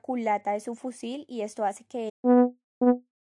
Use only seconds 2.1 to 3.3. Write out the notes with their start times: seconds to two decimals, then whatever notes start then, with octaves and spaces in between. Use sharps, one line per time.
2.25 B3
2.82 B3